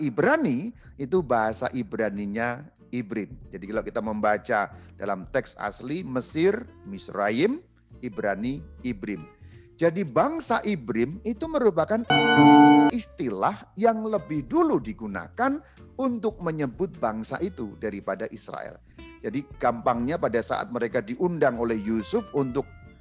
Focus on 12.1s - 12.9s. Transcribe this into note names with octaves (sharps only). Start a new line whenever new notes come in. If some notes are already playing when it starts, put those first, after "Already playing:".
Already playing: D3 A#3 F#5
D3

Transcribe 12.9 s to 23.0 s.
istilah yang lebih dulu digunakan untuk menyebut bangsa itu daripada Israel. Jadi gampangnya pada saat mereka diundang oleh Yusuf untuk